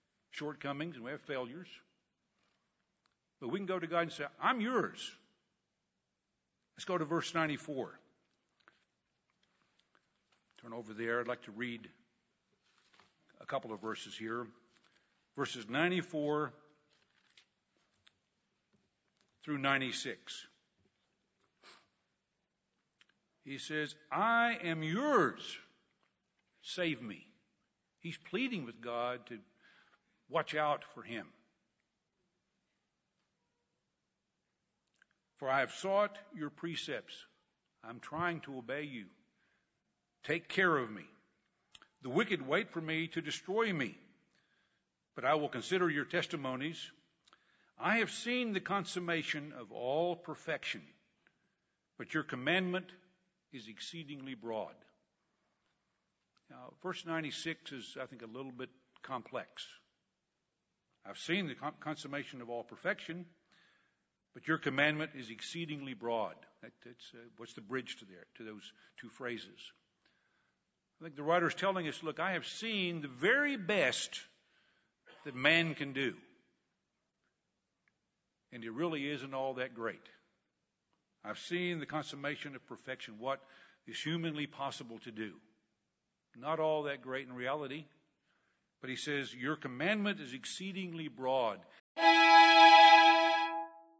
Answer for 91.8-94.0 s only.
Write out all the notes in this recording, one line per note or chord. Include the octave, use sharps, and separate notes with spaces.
E4 G#5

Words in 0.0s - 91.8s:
shortcomings and we have failures. But we can go to God and say, I'm yours. Let's go to verse 94. Turn over there. I'd like to read a couple of verses here. Verses 94 through 96. He says, I am yours. Save me. He's pleading with God to watch out for him. For I have sought your precepts. I'm trying to obey you. Take care of me. The wicked wait for me to destroy me, but I will consider your testimonies. I have seen the consummation of all perfection, but your commandment is exceedingly broad. Now, verse 96 is, I think, a little bit complex. I've seen the consummation of all perfection, but your commandment is exceedingly broad. That, uh, what's the bridge to there, to those two phrases? I think the writer is telling us, look, I have seen the very best that man can do. And it really isn't all that great. I've seen the consummation of perfection, what is humanly possible to do. Not all that great in reality, but he says, Your commandment is exceedingly broad.